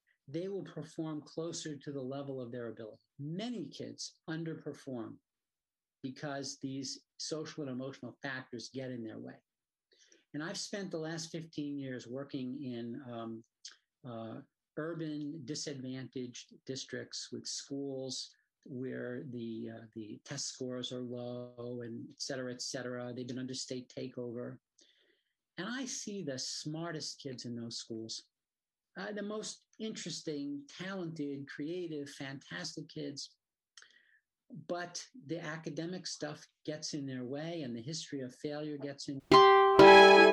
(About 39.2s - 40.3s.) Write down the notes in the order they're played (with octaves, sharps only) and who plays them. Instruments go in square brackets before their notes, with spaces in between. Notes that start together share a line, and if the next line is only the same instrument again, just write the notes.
[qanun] G4 C6
[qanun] G3 [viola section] E4 A4 G#5